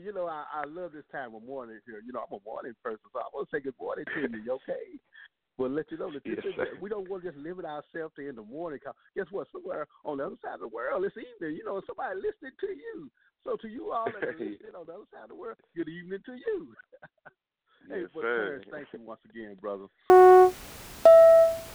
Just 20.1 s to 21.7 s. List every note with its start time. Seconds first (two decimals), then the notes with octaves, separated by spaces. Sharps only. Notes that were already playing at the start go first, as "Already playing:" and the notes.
Already playing: F#4
21.05 E5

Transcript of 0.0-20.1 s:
You know, I, I love this time of morning here. You know, I'm a morning person, so I want to say good morning to you. Okay. Well, let you know that this Yes, is, we don't want to just limit ourselves to in the morning. guess what? Somewhere on the other side of the world, it's evening. You know, somebody listening to you. So to you all that are listening on the other side of the world, good evening to you. hey, yes, but thank you once again, brother.